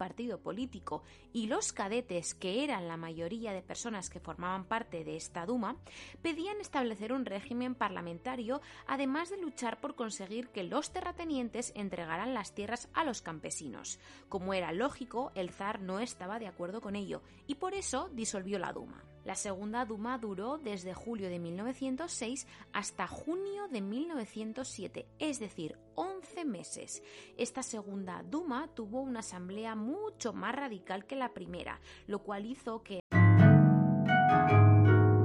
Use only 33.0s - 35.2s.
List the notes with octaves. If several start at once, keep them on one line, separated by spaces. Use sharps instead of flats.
F2 G#2 B6
D3 D#3 G3 A3 B3
A#3 F#5
E2 D4 G#4
G#2 G#4 D7
F#4 A#4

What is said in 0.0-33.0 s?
partido político y los cadetes, que eran la mayoría de personas que formaban parte de esta Duma, pedían establecer un régimen parlamentario, además de luchar por conseguir que los terratenientes entregaran las tierras a los campesinos. Como era lógico, el zar no estaba de acuerdo con ello y por eso disolvió la Duma. La segunda Duma duró desde julio de 1906 hasta junio de 1907, es decir, 11 meses. Esta segunda Duma tuvo una asamblea mucho más radical que la primera, lo cual hizo que